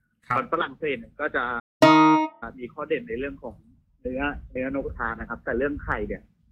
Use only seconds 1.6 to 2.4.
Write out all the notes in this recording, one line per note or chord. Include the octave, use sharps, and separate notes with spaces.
D#3 D#4